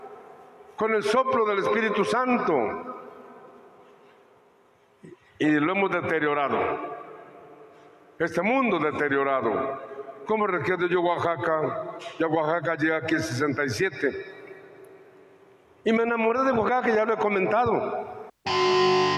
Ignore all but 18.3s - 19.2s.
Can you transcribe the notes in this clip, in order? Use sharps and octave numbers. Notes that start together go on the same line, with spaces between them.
G2 D3 F#4